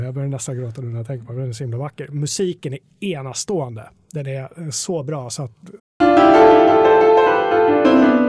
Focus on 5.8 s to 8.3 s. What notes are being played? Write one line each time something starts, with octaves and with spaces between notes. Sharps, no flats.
D4 F4
E4 G4
F4 A4
E4 G4
F4 A4
A4 C5
F4 A4
C5
G4 B4
F4 A4
D4 F4
C4 E4
B3 D4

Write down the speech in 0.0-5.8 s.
Jag började nästan gråta nu när jag tänker på den. Den är så himla vacker. Musiken är enastående. Den är eh, så bra så att